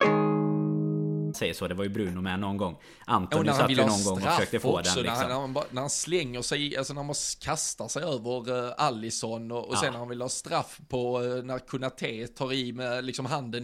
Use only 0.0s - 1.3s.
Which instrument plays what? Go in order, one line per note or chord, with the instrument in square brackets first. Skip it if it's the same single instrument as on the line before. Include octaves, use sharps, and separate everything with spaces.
[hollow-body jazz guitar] D#3 G#3 G#4 C#5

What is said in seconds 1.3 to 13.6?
säger så. Det var ju Bruno med någon gång. Anton satt ju någon gång och försökte få den liksom. När han, när han slänger sig, alltså när man kastar sig över uh, Allison och, och ja. sen när han vill ha straff på uh, när Kunate tar i med liksom handen